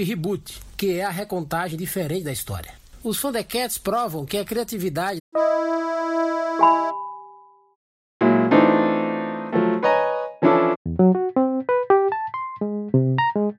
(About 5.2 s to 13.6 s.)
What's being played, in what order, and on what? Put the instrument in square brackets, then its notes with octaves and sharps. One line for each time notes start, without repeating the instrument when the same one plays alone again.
[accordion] E4 [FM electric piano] D#5
[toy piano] G4 G#5 B5
[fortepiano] A#2 F#3 G#3 E4
E3 A3 C4 D4 D#4 F4
F3 F#3 A3
B4 C#5 D#5 G#5 A#5
E3 F3 C#4 D4 E4 A4
[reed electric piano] E2
F#3
F#4
C4
B4
G4
A5
C6
G#3
C3
A#5
G#3